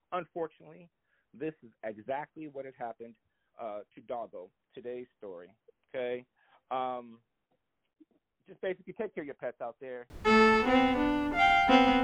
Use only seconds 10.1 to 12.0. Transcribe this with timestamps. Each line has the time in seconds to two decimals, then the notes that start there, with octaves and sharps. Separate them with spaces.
10.25 A3 A4
10.65 B3 C4
10.98 D4
11.35 F5 G5
11.68 B3 C4